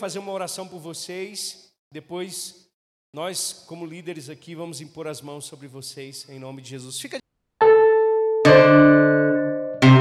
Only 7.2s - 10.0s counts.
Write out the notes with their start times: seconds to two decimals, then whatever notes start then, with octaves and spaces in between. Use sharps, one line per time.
7.61 A4 A5
8.45 D3 C5 D5 D#5
9.82 C3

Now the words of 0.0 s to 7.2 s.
fazer uma oração por vocês, depois nós, como líderes aqui, vamos impor as mãos sobre vocês em nome de Jesus. Fica